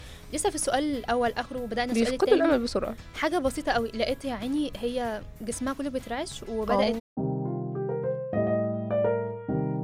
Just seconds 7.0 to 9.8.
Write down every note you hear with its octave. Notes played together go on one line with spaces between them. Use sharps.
C3 D#3 G3
F4
G4
A#4
C5
A2 G3 D#5
D#5
D5
A#4
C3 D#3 G3